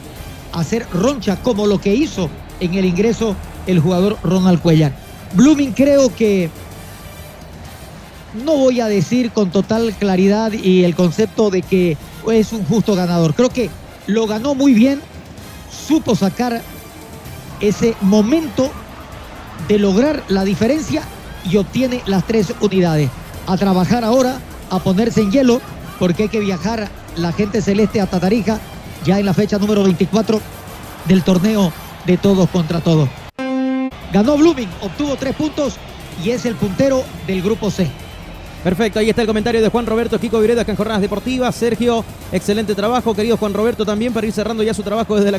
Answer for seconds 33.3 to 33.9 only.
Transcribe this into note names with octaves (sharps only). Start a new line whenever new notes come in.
C4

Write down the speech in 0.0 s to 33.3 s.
hacer roncha como lo que hizo en el ingreso el jugador Ronald Cuellar. Blooming creo que no voy a decir con total claridad y el concepto de que es un justo ganador. Creo que lo ganó muy bien, supo sacar ese momento de lograr la diferencia y obtiene las tres unidades. A trabajar ahora, a ponerse en hielo, porque hay que viajar la gente celeste a Tatarija, ya en la fecha número 24 del torneo de todos contra todos.